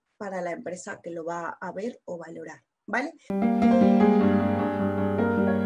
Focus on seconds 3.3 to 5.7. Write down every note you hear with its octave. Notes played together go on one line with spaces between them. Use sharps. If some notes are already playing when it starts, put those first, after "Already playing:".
Already playing: G3
A#3
A#3
C5
G3
G#3 G#4
G2
G2
G2
G2
G2
A#3 A#4
G3
C#5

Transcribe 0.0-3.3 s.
para la empresa que lo va a ver o valorar, ¿vale?